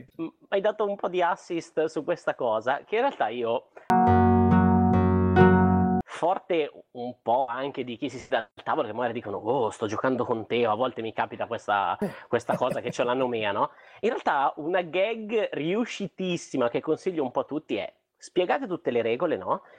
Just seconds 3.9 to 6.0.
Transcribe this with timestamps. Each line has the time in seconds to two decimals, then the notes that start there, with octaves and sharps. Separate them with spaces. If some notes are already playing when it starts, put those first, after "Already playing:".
Already playing: F#3 A#3 F#4
4.07 F#2
4.51 F#3 A#3 F#4
4.93 F#2
5.36 F#3 A#3 F#4